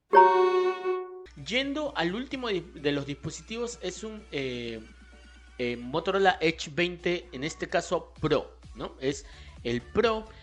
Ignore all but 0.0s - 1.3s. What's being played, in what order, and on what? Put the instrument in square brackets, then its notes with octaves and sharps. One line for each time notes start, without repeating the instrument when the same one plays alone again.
[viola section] F#4 [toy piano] G4 C#5 A#5